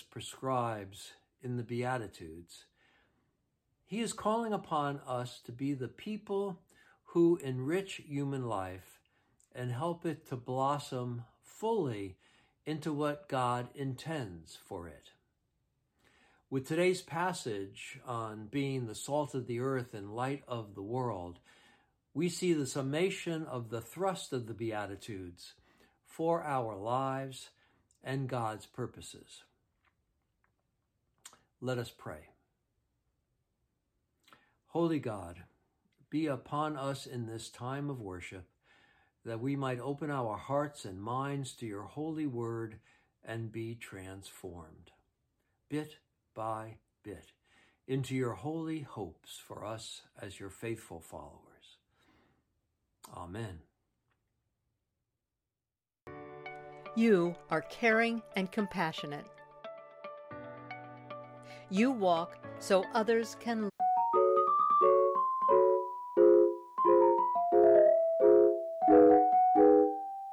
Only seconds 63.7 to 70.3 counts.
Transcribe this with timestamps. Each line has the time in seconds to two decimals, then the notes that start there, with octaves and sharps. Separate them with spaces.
63.80 F#5
63.97 A#5
64.13 F#4 A4 C#5 D#6
64.36 D#6
64.47 D6
64.59 D#6
64.70 D6
64.81 F#4 A4 C#5 C#6
65.15 C6
65.42 C6
65.49 F#4 A4 C#5 B5
66.17 F4 G#4 C5
66.78 C6
66.84 F4 G#4 C5 B5
67.01 A#5
67.18 B5
67.35 F5
67.52 F4 G#4 C5 F5
67.63 E5
67.75 D#5
67.86 E5
68.20 F4 G#4 C5
68.82 F#5
68.88 D#4 G#4 B4 F5
69.10 F#5
69.32 F#5
69.55 D#4 G#4 B4 G5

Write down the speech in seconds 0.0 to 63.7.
prescribes in the Beatitudes, he is calling upon us to be the people who enrich human life and help it to blossom fully into what God intends for it. With today's passage on being the salt of the earth and light of the world, we see the summation of the thrust of the Beatitudes for our lives and God's purposes. Let us pray. Holy God, be upon us in this time of worship, that we might open our hearts and minds to your holy word and be transformed, bit by bit, into your holy hopes for us as your faithful followers. Amen. You are caring and compassionate. You walk so others can